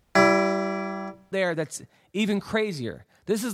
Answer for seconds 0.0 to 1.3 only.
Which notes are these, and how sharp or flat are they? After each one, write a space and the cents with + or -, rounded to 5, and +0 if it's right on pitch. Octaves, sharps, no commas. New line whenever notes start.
G3 -20 E4 +20